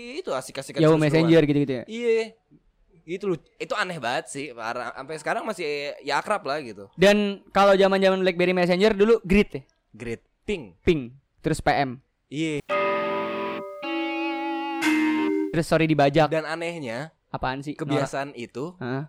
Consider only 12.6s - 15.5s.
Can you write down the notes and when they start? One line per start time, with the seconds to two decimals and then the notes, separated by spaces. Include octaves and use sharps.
12.70 F2 A2 G4 D5 B5 D#6 C7
13.83 C#4 E4
14.82 A#2 D#4 C7
15.18 G4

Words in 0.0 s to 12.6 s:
itu asik-asikan. Seru-seruan. Messenger gitu-gitu ya. Iya. Gitu loh. Itu aneh banget sih. Parah. Sampai sekarang masih ya akrab lah gitu. Dan kalau zaman-zaman BlackBerry Messenger dulu grid ya, Great ping. ping, terus PM, Iya.